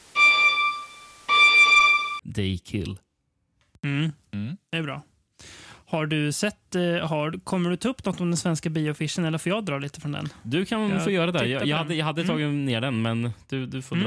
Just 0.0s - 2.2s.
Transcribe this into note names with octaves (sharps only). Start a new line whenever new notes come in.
D6
D6